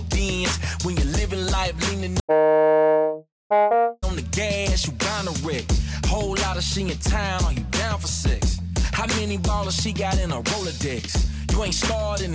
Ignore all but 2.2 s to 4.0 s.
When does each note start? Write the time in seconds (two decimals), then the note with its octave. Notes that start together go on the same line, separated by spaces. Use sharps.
2.30 D#3
3.51 G#3
3.71 A#3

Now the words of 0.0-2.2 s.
a beans. When you're living life leaning